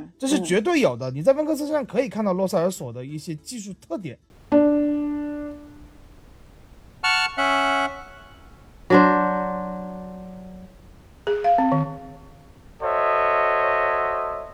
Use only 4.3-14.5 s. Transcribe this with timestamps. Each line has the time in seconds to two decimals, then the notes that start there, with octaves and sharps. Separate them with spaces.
4.52 D4
7.04 F#5 A5 C#6 F6
7.38 C#4 E5 F#5
8.90 F#3 D4 C5
11.27 G#4
11.44 F5
11.58 C4
11.72 D#3
12.82 F#4 A4 C5 C#5 D#5 E5